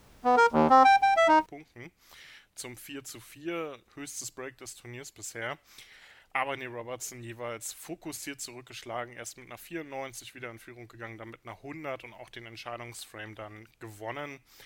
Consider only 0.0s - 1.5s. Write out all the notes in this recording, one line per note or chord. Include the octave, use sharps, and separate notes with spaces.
B3
A#4
D#2
C4
G5
G5
E5
D#4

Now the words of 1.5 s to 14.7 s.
Punkten zum 4 zu 4, höchstes Break des Turniers bisher. Aber Neil Robertson jeweils fokussiert zurückgeschlagen, erst mit einer 94 wieder in Führung gegangen, dann mit einer 100 und auch den Entscheidungsframe dann gewonnen,